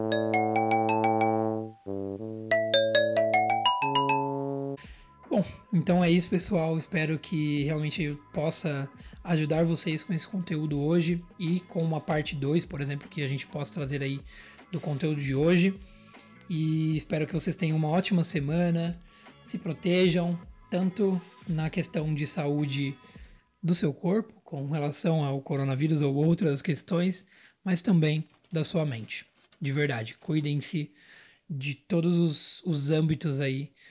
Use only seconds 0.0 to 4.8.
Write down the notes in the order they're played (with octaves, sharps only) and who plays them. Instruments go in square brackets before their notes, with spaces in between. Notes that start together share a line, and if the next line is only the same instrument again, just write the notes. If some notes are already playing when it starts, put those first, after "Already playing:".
Already playing: [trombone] A2
[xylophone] D5
F#5
G5
G5
A5
G5
G5
[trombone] G2
A2
[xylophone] E5
C#5
D5
E5
F#5
G5
B5
[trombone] C#3 [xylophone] A5
[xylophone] B5
A5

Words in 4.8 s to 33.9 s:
Bom, então é isso, pessoal. Espero que realmente eu possa ajudar vocês com esse conteúdo hoje e com uma parte 2, por exemplo, que a gente possa trazer aí do conteúdo de hoje. E espero que vocês tenham uma ótima semana. Se protejam, tanto na questão de saúde do seu corpo, com relação ao coronavírus ou outras questões, mas também da sua mente. De verdade, cuidem-se de todos os, os âmbitos aí